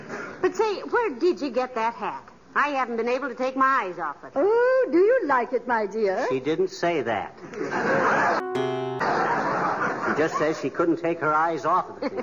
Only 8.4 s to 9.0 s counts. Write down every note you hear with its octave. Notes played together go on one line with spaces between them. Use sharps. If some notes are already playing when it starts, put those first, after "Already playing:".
Already playing: C4 F#4
C3 G#4